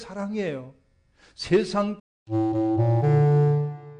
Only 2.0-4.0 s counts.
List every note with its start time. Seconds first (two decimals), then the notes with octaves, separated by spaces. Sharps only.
2.29 A2
2.53 A2
2.78 A#2
3.02 D3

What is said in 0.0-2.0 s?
사랑이에요. 세상